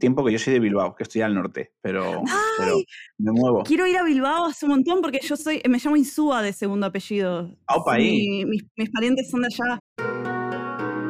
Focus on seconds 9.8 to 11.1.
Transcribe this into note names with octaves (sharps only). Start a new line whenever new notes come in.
B2 G#3 B3 A#4
F#4
C#4
B2 G#3 B3 D#4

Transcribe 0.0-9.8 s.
tiempo que yo soy de Bilbao, que estoy al norte, pero, pero me muevo. Quiero ir a Bilbao hace un montón porque yo soy, me llamo Insúa de segundo apellido. Aupa, Sí, ahí. mis, mis parientes son de allá.